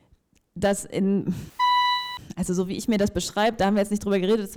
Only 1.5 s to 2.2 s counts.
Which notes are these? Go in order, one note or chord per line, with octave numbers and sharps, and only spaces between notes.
B5